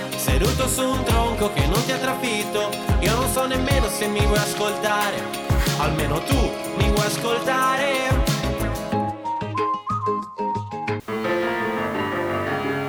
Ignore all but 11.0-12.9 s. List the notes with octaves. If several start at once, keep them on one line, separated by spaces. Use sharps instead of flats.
A2
F3
A#3
A2
G1
G2
F3
G1
C#2
C#3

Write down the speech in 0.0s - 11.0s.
Seduto su un tronco che non ti ha trafitto, io non so nemmeno se mi vuoi ascoltare. Almeno tu mi vuoi ascoltare.